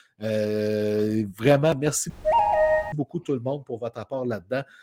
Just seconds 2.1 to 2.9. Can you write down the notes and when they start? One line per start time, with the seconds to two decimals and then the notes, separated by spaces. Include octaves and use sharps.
2.25 D#5
2.32 A#5
2.39 G#5
2.53 D#5